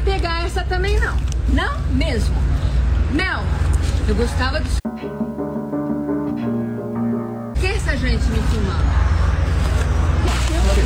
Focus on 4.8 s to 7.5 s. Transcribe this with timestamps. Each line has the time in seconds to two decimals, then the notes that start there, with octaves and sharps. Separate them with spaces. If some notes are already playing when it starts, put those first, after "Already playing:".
4.85 D2
5.02 D3 G#3 D4
5.20 D2
5.38 D3 G#3 D4
5.55 D2
5.72 D3 G#3 D4
5.90 D2
6.08 D3 G#3 D4
6.25 A#1
6.42 A#2 G#3
6.60 A#1
6.78 A#2 G#3
6.95 A#1
7.13 A#2 G#3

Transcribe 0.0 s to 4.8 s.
pegar essa também, não. Não mesmo. Mel, eu gostava dos